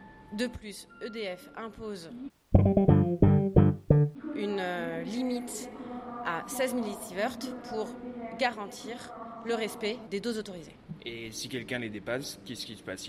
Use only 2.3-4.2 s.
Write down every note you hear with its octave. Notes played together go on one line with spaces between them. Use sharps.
G2 D3 F3
G3
G3
G2 D3 F3
G2 D3 G3
G2 D3 F3
D3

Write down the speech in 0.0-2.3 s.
De plus, EDF impose